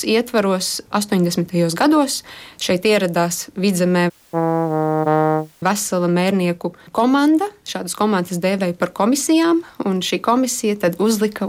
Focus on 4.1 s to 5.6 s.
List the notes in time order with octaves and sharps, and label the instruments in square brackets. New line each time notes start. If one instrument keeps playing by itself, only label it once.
[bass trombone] E3
D#3
D#3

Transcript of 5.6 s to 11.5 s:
vesela mērnieku komanda. Šādas komandas dēvēja par komisijām, un šī komisija tad uzlika